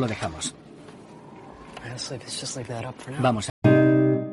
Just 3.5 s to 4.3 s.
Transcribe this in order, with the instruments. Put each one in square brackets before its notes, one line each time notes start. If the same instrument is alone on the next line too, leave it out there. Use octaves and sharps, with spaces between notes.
[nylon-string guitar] C3 G3 D#4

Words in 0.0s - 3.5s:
lo dejamos. Vamos